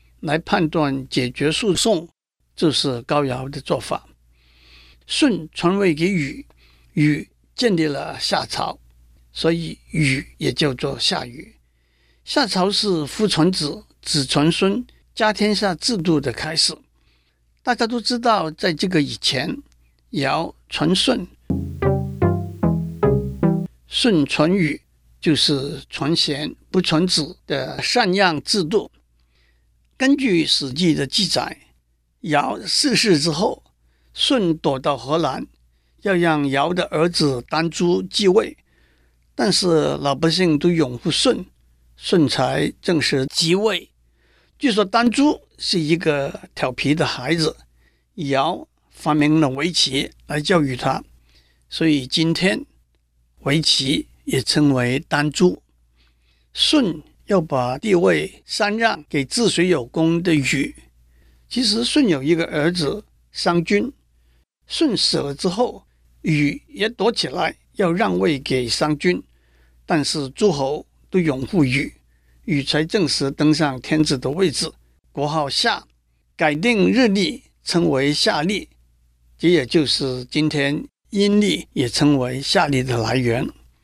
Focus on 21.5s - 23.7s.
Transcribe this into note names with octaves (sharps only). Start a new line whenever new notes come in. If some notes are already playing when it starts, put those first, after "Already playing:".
Already playing: F2 C#3 E3 G3
F2 C#3 G3 G4
G2 E3 G3 F4
E2 E3 G#3
C#2 C3 G3 G#4
E3 G3